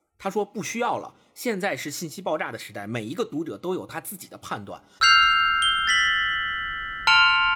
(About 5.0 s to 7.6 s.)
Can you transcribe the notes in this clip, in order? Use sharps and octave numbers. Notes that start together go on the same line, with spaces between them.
E6 F6 G6 C7 F7
G7
G6 A6 B6 F#7
A5 C6 F6 C#7 D7 F7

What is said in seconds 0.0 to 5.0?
他说不需要了，现在是信息爆炸的时代，每一个读者都有他自己的判断。